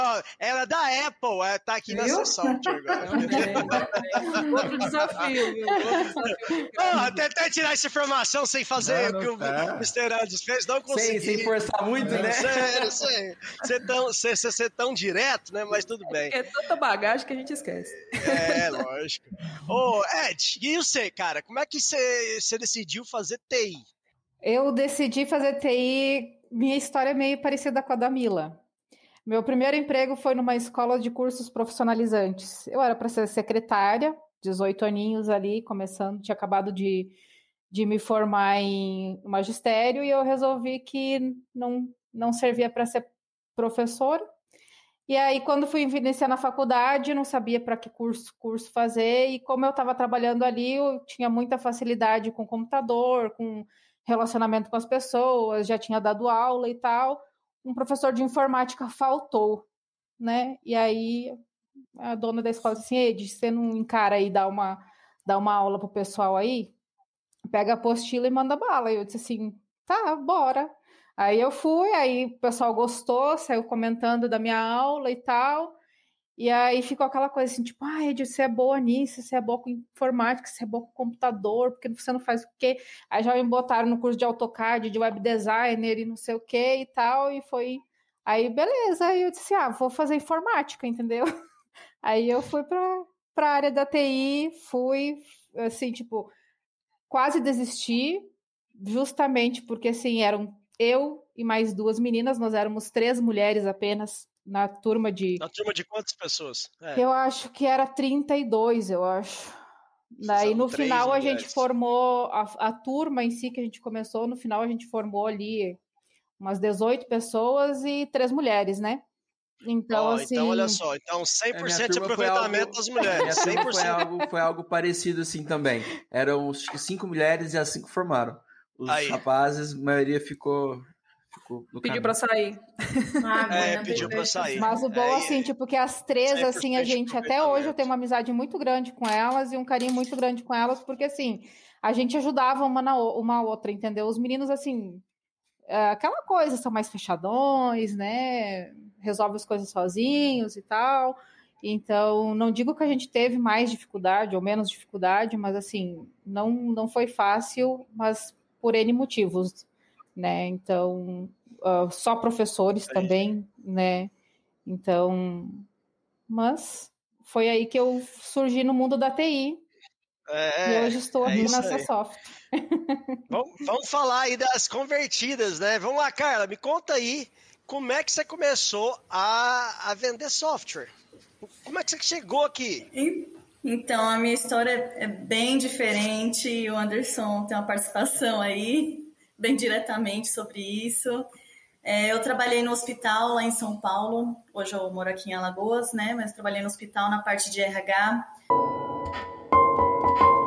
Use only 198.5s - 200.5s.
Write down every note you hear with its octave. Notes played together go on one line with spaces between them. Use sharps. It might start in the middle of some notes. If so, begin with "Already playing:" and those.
Already playing: B5
C6
B5
B5
C6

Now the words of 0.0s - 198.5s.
Ela é da Apple, é, tá aqui nessa Viu? software agora. Outro desafio, viu? Outro desafio. Ah, tentei tirar essa informação sem fazer Não, o que não o tá. Mr. Andes fez, não Sem, consegui. sem forçar muito, né? Sério, sério. Ser tão, ser, tão direto, né? Mas tudo bem. É tanta bagagem que a gente esquece. É, lógico. Ô, Ed, e você, cara? Como é que você, você decidiu fazer TI? Eu decidi fazer TI. Minha história é meio parecida com a da Mila. Meu primeiro emprego foi numa escola de cursos profissionalizantes. Eu era para ser secretária, 18 aninhos ali, começando, tinha acabado de, de me formar em magistério e eu resolvi que não, não servia para ser professora. E aí, quando fui iniciar na faculdade, não sabia para que curso, curso fazer, e como eu estava trabalhando ali, eu tinha muita facilidade com computador, com relacionamento com as pessoas, já tinha dado aula e tal. Um professor de informática faltou, né? E aí a dona da escola disse assim: Ed, você não encara aí dar uma, dar uma aula pro pessoal aí? Pega a apostila e manda bala. E eu disse assim: tá, bora. Aí eu fui, aí o pessoal gostou, saiu comentando da minha aula e tal. E aí ficou aquela coisa assim, tipo, ah, Ed, você é boa nisso, você é boa com informática, você é boa com computador, porque você não faz o quê? Aí já me botaram no curso de AutoCAD, de web designer e não sei o quê e tal, e foi. Aí, beleza, aí eu disse, ah, vou fazer informática, entendeu? Aí eu fui para a área da TI, fui, assim, tipo, quase desisti, justamente porque, assim, eram eu e mais duas meninas, nós éramos três mulheres apenas na turma de. Na turma de quantas pessoas? É. Eu acho que era 32, eu acho. Daí no final a mulheres. gente formou a, a turma em si que a gente começou, no final a gente formou ali umas 18 pessoas e três mulheres, né? Então, Ó, assim. então, olha só, então É, minha 100% de turma foi aproveitamento algo- das Minha mulheres. turma foi 100%. algo, foi algo parecido assim também. Eram cinco mulheres e as cinco formaram. Os Aí. rapazes, a maioria ficou, ficou no Pediu caminho. pra sair. Ah, É, pediu pra sair. Mas o bom, É, assim, tipo, que as três, 100% assim, a gente, até hoje eu tenho uma amizade muito grande com elas e um carinho muito grande com elas, porque, assim, a gente ajudava uma na uma a outra, entendeu? Os meninos, assim, é, aquela coisa, são mais fechadões, né? Resolve as coisas sozinhos e tal. Então, não digo que a gente teve mais dificuldade ou menos dificuldade, mas, assim, não, não foi fácil, mas por N motivos, né? Então, ah, só professores Aí. também, né? Então, mas foi aí que eu surgi no mundo da TI e É, hoje estou é aqui isso nessa aí. software. vamos, vamos falar aí das convertidas, né? Vamos lá, Carla, me conta aí como é que você começou a, a vender software. Como é que você chegou aqui? E- Então, a minha história é bem diferente o Anderson tem uma participação aí, bem diretamente sobre isso. É, eu trabalhei no hospital lá em São Paulo, hoje eu moro aqui em Alagoas, né? Mas trabalhei no hospital na parte de RH.